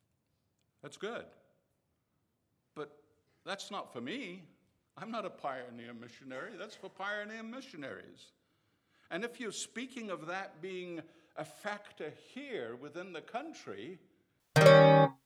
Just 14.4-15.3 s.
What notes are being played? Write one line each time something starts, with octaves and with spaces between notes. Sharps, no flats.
D#3 G3 C#4